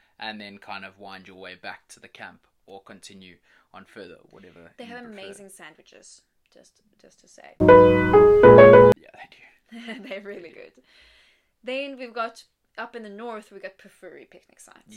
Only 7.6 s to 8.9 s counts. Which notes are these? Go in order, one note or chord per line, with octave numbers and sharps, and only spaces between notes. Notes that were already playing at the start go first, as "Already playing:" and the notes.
Already playing: G#2 F#3
B4
G#4
A#2 G#3 B4
C#5
B4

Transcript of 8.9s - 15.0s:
Yeah, they do. They're really good. Then we've got up in the north we got Pafuri picnic sites.